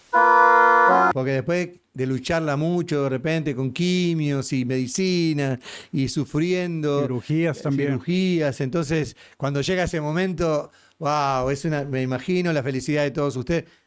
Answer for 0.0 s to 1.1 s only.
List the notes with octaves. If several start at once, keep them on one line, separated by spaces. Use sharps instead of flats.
A#3 F4 B4
F#3 C#4 F4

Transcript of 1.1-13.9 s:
Porque después de lucharla mucho de repente con quimios y medicina y sufriendo. Cirugías también. Cirugías. Entonces, cuando llega ese momento, wow, es una, me imagino la felicidad de todos ustedes.